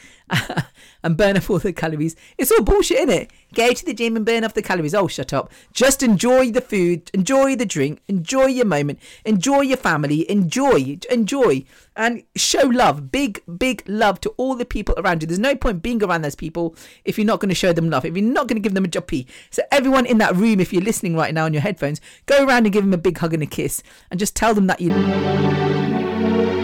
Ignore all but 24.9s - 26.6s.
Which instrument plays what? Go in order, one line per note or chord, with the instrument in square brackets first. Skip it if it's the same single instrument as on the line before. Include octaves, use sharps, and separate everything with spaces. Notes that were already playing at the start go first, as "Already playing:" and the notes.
Already playing: [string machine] F#2 D3 G3 G4 A4
F#4
F#2 F#3 A3
A#4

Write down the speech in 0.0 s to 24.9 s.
and burn off all the calories. It's all bullshit, isn't it? Go to the gym and burn off the calories. Oh, shut up. Just enjoy the food, enjoy the drink, enjoy your moment, enjoy your family, enjoy, enjoy, and show love. Big, big love to all the people around you. There's no point being around those people if you're not going to show them love, if you're not going to give them a juppy. So, everyone in that room, if you're listening right now on your headphones, go around and give them a big hug and a kiss and just tell them that you